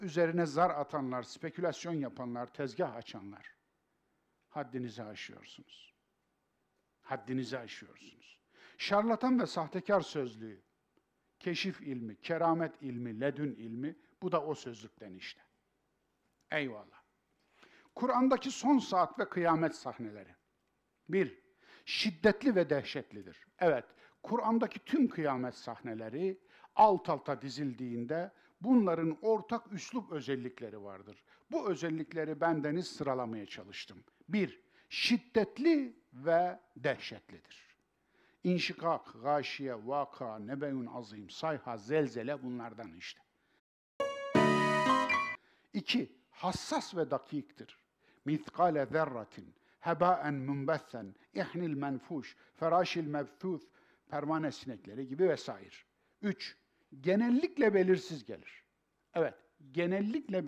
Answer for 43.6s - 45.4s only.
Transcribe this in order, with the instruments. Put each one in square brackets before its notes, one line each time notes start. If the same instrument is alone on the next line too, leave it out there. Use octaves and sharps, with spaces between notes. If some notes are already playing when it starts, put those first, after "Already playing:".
[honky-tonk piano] C#5
[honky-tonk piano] D3 F#3 A3 [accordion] D#5 B5
[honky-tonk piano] C4 C6
C#6 B6 D7